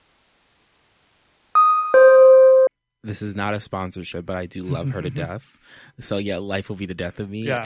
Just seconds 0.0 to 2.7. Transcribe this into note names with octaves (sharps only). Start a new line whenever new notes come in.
D#6
C5